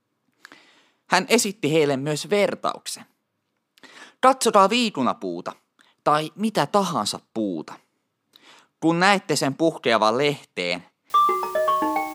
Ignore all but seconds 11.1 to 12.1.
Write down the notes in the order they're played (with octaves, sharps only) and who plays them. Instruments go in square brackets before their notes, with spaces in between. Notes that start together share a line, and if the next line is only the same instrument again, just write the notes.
[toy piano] D6
F#4
A#5
D#5
C#6
D#4
G5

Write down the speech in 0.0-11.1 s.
Hän esitti heille myös vertauksen. Katsokaa viikunapuuta tai mitä tahansa puuta– kun näette sen puhkeavan lehteen,